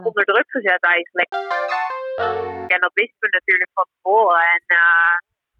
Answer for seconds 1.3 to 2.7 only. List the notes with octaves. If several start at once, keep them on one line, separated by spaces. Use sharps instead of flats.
G4 F5
F4 C5 D5 G5
F#5 A5 C6 C#6 D#6 E6
C5
F#2 A#3 F#4 A4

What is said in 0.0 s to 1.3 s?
onder druk gezet eigenlijk.